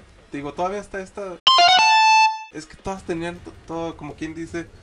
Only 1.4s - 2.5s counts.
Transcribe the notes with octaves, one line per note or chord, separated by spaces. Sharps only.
C6
F5
F#5
A5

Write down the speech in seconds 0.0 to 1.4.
te Digo, todavía está esta...